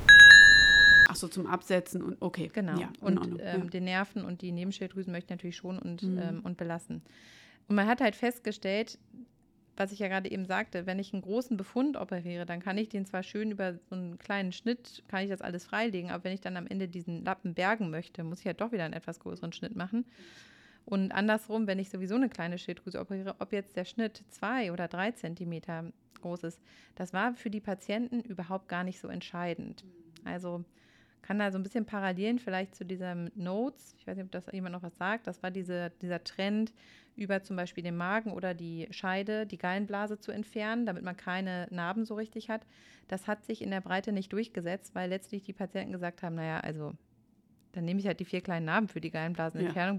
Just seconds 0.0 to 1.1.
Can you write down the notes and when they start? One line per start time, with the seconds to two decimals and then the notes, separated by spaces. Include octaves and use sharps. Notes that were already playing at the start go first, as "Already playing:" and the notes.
0.09 G#6
0.20 G#6
0.31 A6